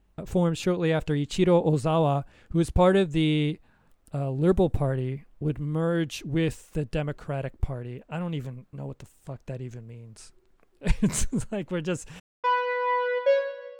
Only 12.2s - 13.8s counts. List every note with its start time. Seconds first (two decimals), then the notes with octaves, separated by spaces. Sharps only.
12.44 B4
13.26 C#5